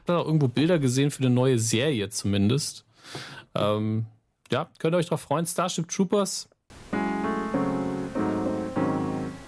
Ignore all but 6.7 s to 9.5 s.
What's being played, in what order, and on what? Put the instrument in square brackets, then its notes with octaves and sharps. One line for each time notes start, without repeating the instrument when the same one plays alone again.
[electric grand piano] F#3 C#4 E4 G#4 [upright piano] G#3
[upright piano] A3
[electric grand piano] C#3 F#3 C#4 F#4 A4 [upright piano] C4
[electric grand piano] G#2 F#3 A3 D#4 [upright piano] C4
[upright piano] C4
[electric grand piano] G#2 D#3 F#3 C4 [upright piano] C#4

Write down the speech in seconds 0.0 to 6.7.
da noch irgendwo Bilder gesehen für eine neue Serie zumindest. Ähm, ja, könnt ihr euch drauf freuen. Starship Troopers,